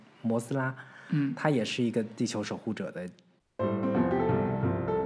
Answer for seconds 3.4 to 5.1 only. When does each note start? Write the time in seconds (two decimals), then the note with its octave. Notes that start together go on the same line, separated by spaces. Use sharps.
3.59 A2 G3 C5
3.83 C4
3.94 E2 C3 F3 B3
4.11 G4
4.20 A4
4.29 C2 C3 G3
4.63 C2 C3 F3
4.88 A4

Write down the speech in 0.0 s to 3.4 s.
摩斯拉，嗯，他也是一个地球守护者的